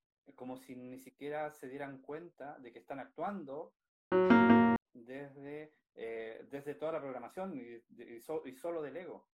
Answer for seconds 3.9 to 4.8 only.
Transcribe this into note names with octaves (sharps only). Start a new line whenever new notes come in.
F#3
A#3
A#3